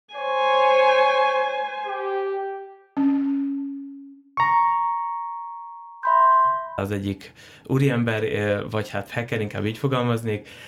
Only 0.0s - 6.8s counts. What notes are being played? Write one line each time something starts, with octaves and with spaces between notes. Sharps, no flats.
C5 C#5 G#5
G4
C#4
A#5 C#6
E5 B5 C6 G6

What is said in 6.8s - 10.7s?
az egyik úriember, vagy hát hacker, inkább így fogalmaznék,